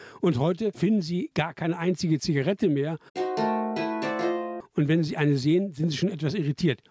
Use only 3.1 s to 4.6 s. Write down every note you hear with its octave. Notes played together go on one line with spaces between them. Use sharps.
D#4 F#4 C5
A3 A#4
A3 E4 B4
C5 D5 E5 F#5
F4 C5 D#5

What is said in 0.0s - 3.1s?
Und heute finden Sie gar keine einzige Zigarette mehr.